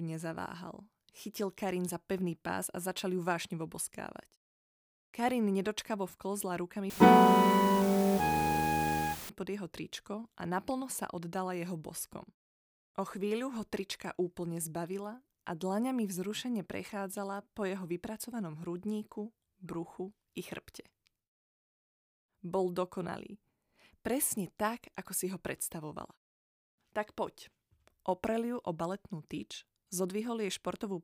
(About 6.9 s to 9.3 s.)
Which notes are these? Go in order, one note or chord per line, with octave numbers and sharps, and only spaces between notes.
F#3 G3 A3 B3 B5
D#2 G#5